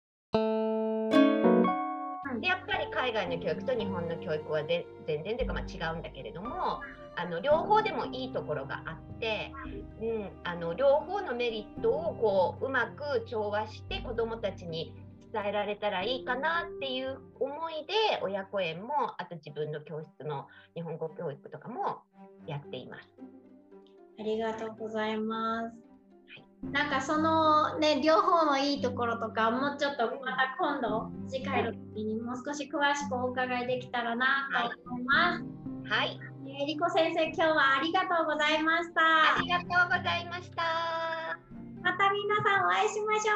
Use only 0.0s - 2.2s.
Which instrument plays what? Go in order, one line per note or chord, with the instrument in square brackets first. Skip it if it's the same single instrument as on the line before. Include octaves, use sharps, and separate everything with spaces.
[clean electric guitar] A3
[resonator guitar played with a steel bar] C#4 D#4 C#5
[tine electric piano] F#3 A#3 B4
F#5 C#6